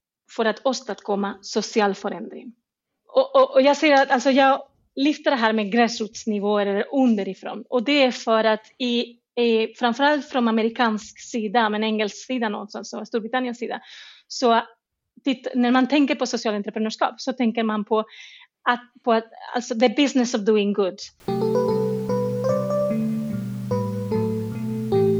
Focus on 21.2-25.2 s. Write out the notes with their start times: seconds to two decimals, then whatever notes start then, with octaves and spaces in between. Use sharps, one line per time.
21.28 C3 F#3 A3 G4
21.41 A4
21.55 B4
21.68 C3 G3 A4
22.09 B2 G3 B4
22.44 C5
22.49 C3 G3 D5
22.70 D5
22.90 D3 A3
23.30 B2 G3
23.71 A2 G3 B4
24.11 A2 F#3 A3 A4
24.52 B2 A3
24.92 A2 E3 A3 G4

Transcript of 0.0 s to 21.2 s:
för att åstadkomma social förändring. Och, och, och jag säger att alltså jag lyfter det här med gräsrotsnivåer eller underifrån och det är för att i, framförallt från amerikansk sida, men engelsk sida någonstans, alltså Storbritanniens sida, så titt, när man tänker på social entreprenörskap så tänker man på att, på att, alltså the business of doing good.